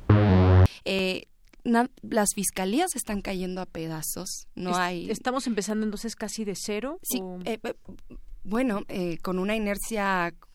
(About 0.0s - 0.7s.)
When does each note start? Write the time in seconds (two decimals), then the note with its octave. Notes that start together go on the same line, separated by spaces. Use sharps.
0.09 G#2
0.29 F#2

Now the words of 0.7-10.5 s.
Eh, las fiscalías están cayendo a pedazos. No hay. Estamos empezando entonces casi de cero. Sí. Eh, eh, bueno, eh, con una inercia